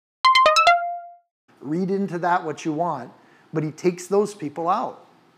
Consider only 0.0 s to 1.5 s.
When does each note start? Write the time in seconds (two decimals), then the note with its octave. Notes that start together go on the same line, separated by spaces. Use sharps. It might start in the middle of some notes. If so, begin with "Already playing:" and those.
0.25 C6
0.35 C6
0.46 D#5
0.56 E6
0.67 F5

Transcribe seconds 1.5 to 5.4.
Read into that what you want, but he takes those people out